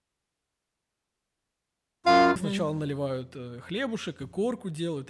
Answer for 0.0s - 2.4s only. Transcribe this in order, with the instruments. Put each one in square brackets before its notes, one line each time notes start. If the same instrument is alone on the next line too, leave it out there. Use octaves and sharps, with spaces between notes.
[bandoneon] F#2 F4 [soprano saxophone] F5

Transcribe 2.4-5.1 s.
сначала наливают э, хлебушек и корку делают.